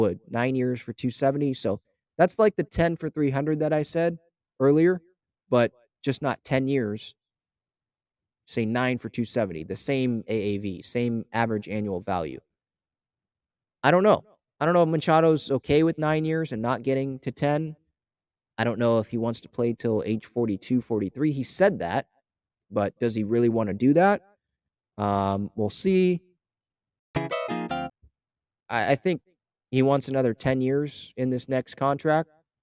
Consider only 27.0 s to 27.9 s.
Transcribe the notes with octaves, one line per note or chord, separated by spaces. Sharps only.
C#3 E3 E4 G#4
B4 C#5 D#5 E5
F3 A#3 D#4 F4 G#4
D2 F3 C4 F5 G5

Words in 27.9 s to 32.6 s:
I, I, think he wants another 10 years in this next contract